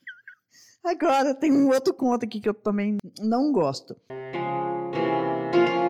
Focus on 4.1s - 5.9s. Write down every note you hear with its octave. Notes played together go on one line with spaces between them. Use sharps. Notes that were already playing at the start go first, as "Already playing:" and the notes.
Already playing: C3
C#3 F3 G#3
C3 E3 A#3 C#4
F3 A#3 C#4 F4
F4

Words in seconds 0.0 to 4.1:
Agora tem um outro conto aqui que eu também não gosto.